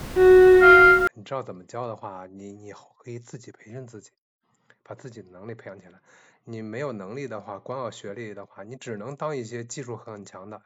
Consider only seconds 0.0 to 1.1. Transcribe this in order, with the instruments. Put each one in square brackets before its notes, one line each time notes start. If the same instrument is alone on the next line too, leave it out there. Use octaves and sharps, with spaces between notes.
[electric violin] F#4
[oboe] F5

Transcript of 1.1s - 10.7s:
你知道怎么教的话，你你以后可以自己培训自己。把自己的能力培养起来。你没有能力的话，光有学历的话，你只能当一些技术很强的。